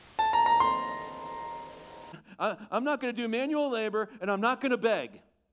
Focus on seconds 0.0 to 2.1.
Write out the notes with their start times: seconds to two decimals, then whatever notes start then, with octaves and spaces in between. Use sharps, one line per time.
0.19 A5
0.33 A#5
0.46 A#5
0.60 C6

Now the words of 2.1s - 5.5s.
I, am not going to do manual labor and I'm not going to beg.